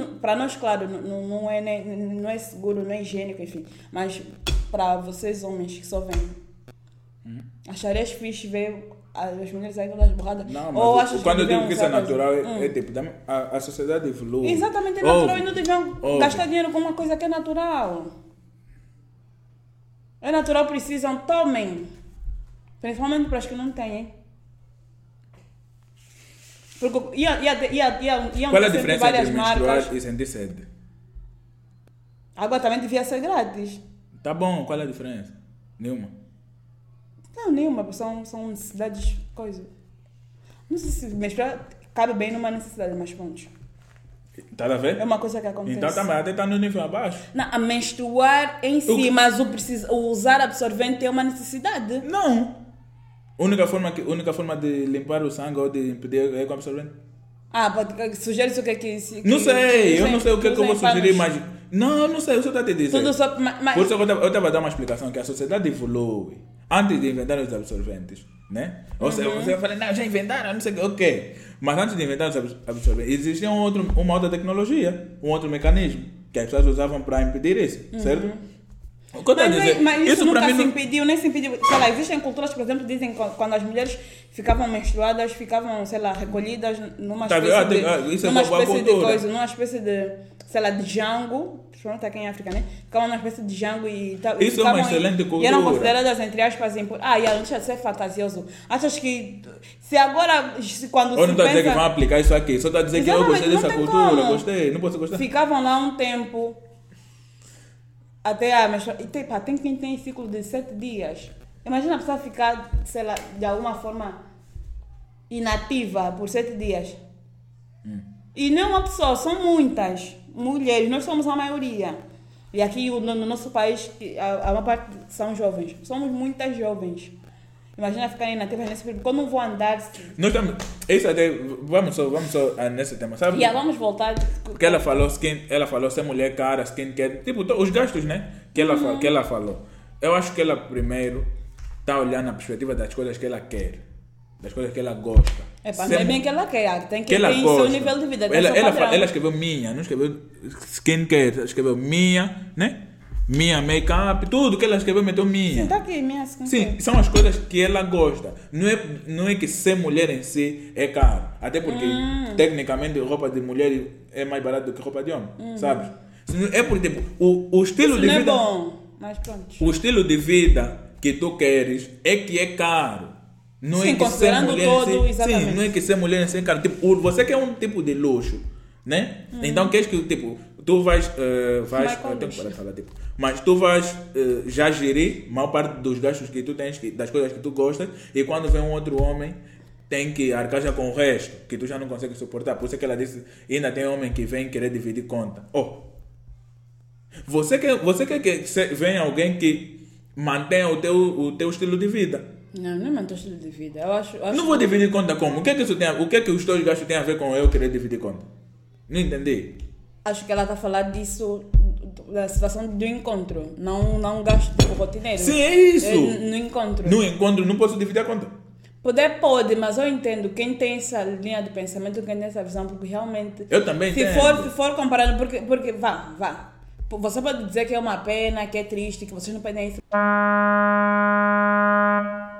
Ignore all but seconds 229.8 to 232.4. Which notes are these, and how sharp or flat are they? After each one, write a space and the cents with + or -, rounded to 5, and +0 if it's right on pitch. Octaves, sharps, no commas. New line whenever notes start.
G#3 -15